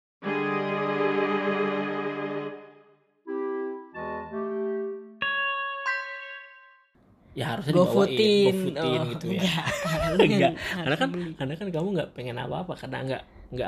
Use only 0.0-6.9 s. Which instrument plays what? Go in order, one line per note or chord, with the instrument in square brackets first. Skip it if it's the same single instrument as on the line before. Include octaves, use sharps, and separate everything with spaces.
[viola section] D3 G3 G#4 D#5
[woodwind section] C4 E4 G4
E2 E3 G#3 F#4 D#5 A5
A3 G4
[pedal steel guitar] C#5
[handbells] C6 G6 B6